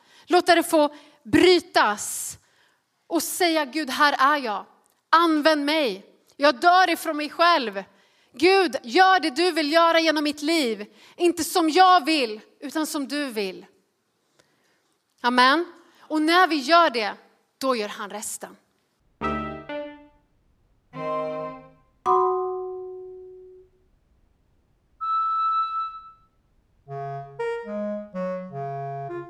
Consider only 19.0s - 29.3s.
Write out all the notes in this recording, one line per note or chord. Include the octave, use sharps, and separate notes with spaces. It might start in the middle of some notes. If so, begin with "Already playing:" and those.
D2 D#4 G4 E5
D4
D#3 C4 C5
F#4 F#5 B5 C6 D6 D#6
E6
C#3
A#4
G#3
F#3
C#3
F4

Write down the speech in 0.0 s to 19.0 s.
Låta det få brytas och säga Gud, här är jag. Använd mig. Jag dör ifrån mig själv. Gud, gör det du vill göra genom mitt liv. Inte som jag vill, utan som du vill. Amen. Och när vi gör det, då gör han resten.